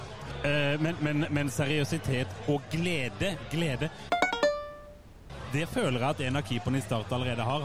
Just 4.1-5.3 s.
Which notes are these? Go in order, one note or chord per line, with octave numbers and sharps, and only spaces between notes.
F5
F#5
A#4
D5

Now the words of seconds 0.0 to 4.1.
Eh, men, men, men seriøsitet og glede, glede